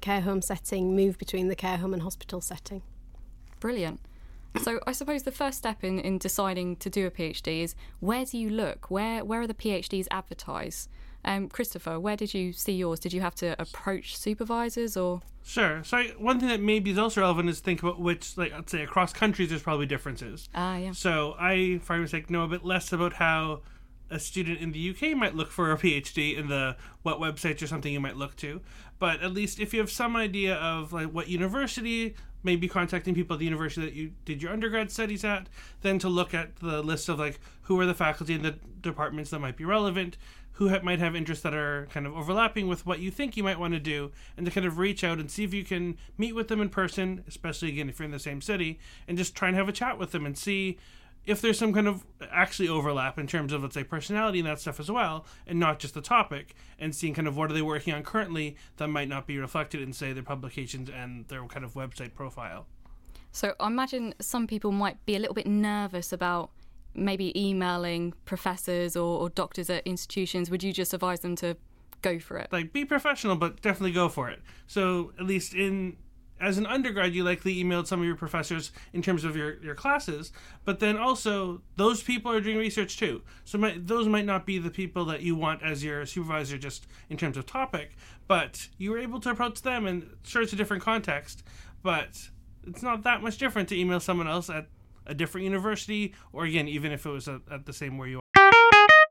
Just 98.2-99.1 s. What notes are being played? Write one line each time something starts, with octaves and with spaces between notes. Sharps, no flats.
G4
A#4
G#4
D#5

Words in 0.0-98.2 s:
care home setting move between the care home and hospital setting. Brilliant. So I suppose the first step in, in deciding to do a PhD is where do you look? Where where are the PhDs advertised? Um, Christopher, where did you see yours? Did you have to approach supervisors or? Sure. So one thing that maybe is also relevant is think about which, like, let's say across countries, there's probably differences. Ah, yeah. So I, for sake, know a bit less about how a student in the UK might look for a PhD in the what websites or something you might look to. But at least if you have some idea of like what university, maybe contacting people at the university that you did your undergrad studies at, then to look at the list of like who are the faculty and the departments that might be relevant, who ha- might have interests that are kind of overlapping with what you think you might want to do, and to kind of reach out and see if you can meet with them in person, especially again if you're in the same city, and just try and have a chat with them and see if there's some kind of actually overlap in terms of let's say personality and that stuff as well and not just the topic and seeing kind of what are they working on currently that might not be reflected in say their publications and their kind of website profile. So i imagine some people might be a little bit nervous about maybe emailing professors or, or doctors at institutions would you just advise them to go for it like be professional but definitely go for it so at least in as an undergrad, you likely emailed some of your professors in terms of your, your classes, but then also those people are doing research too. So might, those might not be the people that you want as your supervisor just in terms of topic, but you were able to approach them, and sure, it's a different context, but it's not that much different to email someone else at a different university, or again, even if it was at, at the same where you